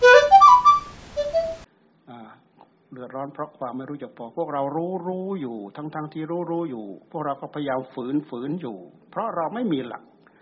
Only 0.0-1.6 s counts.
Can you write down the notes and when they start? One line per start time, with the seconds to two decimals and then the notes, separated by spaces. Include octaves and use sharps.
0.02 B4
0.13 D5
0.31 G5
0.40 D6
0.48 B5
0.65 D6
1.16 D5
1.33 E5